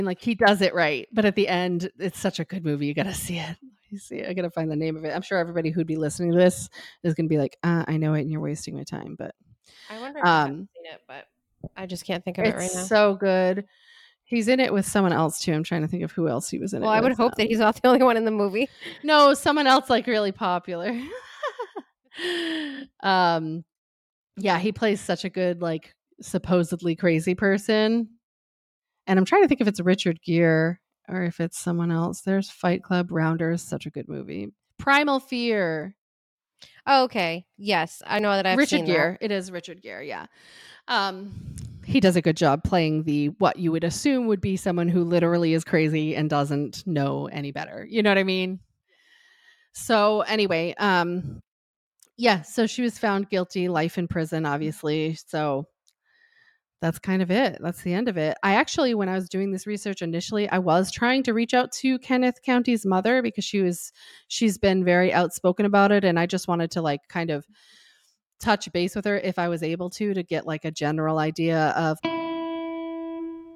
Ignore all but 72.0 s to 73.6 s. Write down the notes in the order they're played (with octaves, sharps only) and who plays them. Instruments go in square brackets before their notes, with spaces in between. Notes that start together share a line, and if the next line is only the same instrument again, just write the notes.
[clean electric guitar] E4